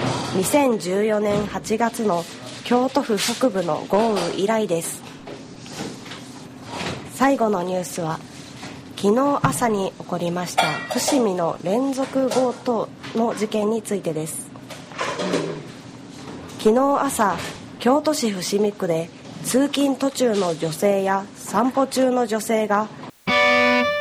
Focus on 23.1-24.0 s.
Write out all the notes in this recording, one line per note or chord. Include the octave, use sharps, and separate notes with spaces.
B3 D5